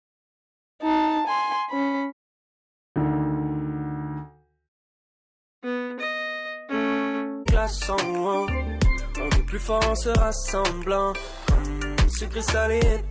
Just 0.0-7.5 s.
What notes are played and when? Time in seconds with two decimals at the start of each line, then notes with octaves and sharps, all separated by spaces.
0.82 D#4 A5
1.27 G#5 C6
1.70 C#4 B5
2.96 D2 D3 D#3
5.64 B3
6.00 D#5
6.69 A3 C#4